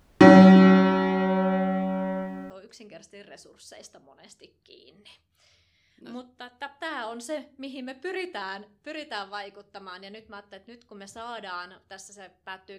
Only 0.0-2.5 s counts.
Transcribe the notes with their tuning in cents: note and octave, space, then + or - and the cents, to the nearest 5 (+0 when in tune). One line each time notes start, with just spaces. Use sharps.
F#3 +35 C#4 +0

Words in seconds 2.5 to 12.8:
on yksinkertaisesti resursseista monesti kiinni. No. Mutta tämä on se, mihin me pyritään, pyritään vaikuttamaan. Ja nyt mä ajattelin, että nyt kun me saadaan, tässä se päättyy